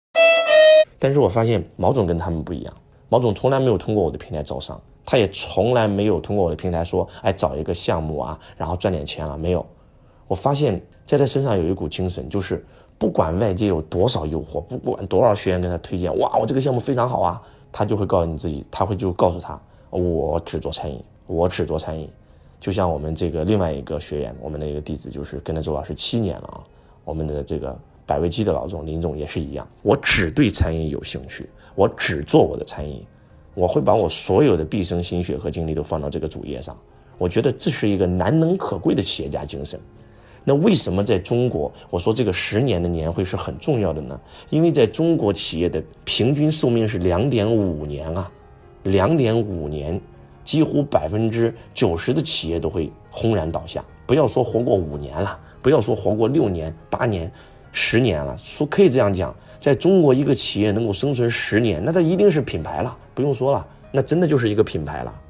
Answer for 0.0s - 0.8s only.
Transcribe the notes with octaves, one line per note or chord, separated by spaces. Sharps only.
E5
D#5